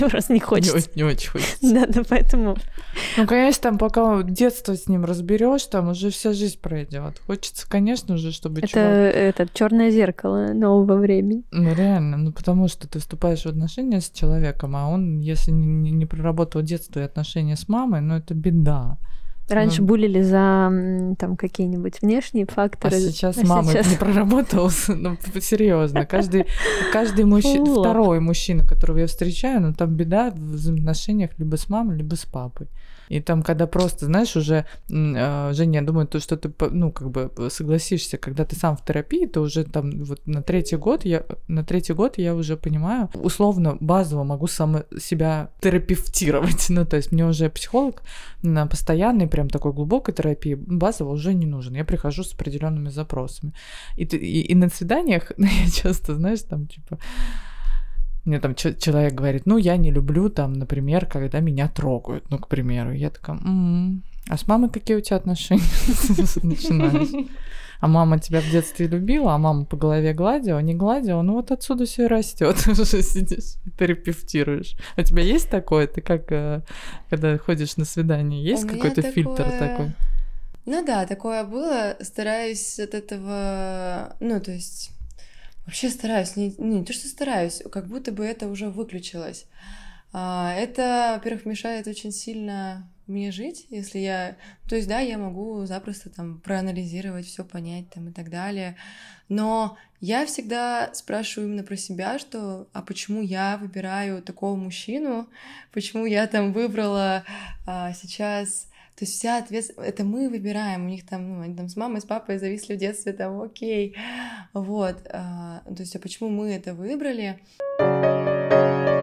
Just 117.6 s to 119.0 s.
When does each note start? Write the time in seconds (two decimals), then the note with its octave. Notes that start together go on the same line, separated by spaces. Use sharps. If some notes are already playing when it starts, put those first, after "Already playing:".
Already playing: C#5
117.79 C#3 F#3 D5
118.03 C#5 D#5
118.27 D5
118.50 C#3 F#3 C#5 D#5
118.87 D5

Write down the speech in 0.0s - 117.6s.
просто не хочется. Не, не очень хочется. Да, да, поэтому... Ну, конечно, там пока детство с ним разберешь, там уже вся жизнь пройдет. Хочется, конечно же, чтобы Это, это черное зеркало нового времени. Ну, реально, ну, потому что ты вступаешь в отношения с человеком, а он, если не, не, не проработал детство и отношения с мамой, ну, это беда. Раньше ну, булили за там какие-нибудь внешние факторы. А сейчас а мама сейчас... не проработала, ну серьезно. Каждый, каждый мужчина, второй мужчина, которого я встречаю, ну там беда в взаимоотношениях либо с мамой, либо с папой. И там, когда просто, знаешь, уже, э, Женя, я думаю, то, что ты, ну, как бы согласишься, когда ты сам в терапии, то уже там вот на третий год я, на третий год я уже понимаю, условно, базово могу сам себя терапевтировать. Ну, то есть мне уже психолог на постоянной, прям такой глубокой терапии базово уже не нужен. Я прихожу с определенными запросами. И, и, и на свиданиях я часто, знаешь, там, типа, мне там человек говорит, ну, я не люблю там, например, когда меня трогают, ну, к примеру. Я такая, м-м, а с мамой какие у тебя отношения начинаешь? А мама тебя в детстве любила, а мама по голове гладила, не гладила, ну вот отсюда все растет, уже сидишь, терапевтируешь. У тебя есть такое? Ты как, э, когда ходишь на свидание, есть какой-то фильтр такой? Ну да, такое было. Стараюсь от этого, ну то есть Вообще стараюсь, не, не то, что стараюсь, как будто бы это уже выключилось. А, это, во-первых, мешает очень сильно мне жить, если я... То есть, да, я могу запросто там проанализировать, все понять там и так далее, но я всегда спрашиваю именно про себя, что а почему я выбираю такого мужчину, почему я там выбрала а, сейчас то есть вся ответственность, это мы выбираем, у них там, ну, они там с мамой, с папой зависли в детстве, там, окей, вот, а, то есть, а почему мы это выбрали,